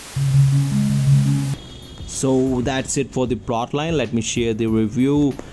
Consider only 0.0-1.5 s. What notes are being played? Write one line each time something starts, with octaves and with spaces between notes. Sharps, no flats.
C#3
C#3
C#4
G#3
C#3
C#3
C#4